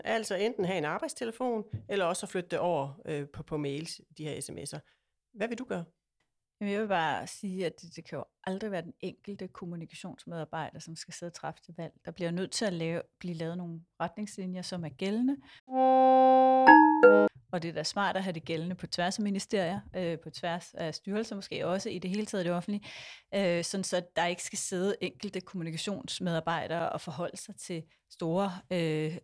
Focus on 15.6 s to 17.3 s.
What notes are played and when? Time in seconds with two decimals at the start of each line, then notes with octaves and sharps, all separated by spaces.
15.70 C4
16.67 D#4 A#5
17.03 G#3 B4